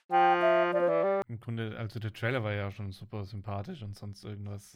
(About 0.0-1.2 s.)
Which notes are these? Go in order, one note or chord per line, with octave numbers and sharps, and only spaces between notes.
F3 G5
E5
F3 D5
C5
E3 D5
G3